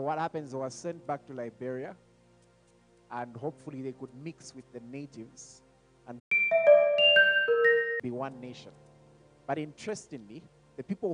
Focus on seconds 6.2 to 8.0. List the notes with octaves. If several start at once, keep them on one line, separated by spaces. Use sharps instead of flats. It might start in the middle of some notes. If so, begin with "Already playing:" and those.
D7
E5
D5
F7
G6
A#4
A#6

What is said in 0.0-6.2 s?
what happens? They were sent back to Liberia, and hopefully they could mix with the natives and